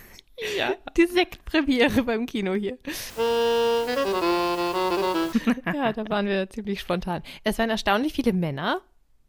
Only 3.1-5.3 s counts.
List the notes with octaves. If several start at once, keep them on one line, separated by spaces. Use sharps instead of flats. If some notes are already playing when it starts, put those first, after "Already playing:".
A#3
B3
C#4
G3
F#3
F3
F3
F#3
F3
G3
F#3
E3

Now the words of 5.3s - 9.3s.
Ja, da waren wir ziemlich spontan. Es waren erstaunlich viele Männer.